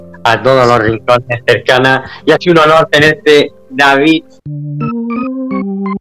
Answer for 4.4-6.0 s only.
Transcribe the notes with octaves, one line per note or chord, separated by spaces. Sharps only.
D3
A#3 E6
D6
C4 D#6
G3 C#6
C6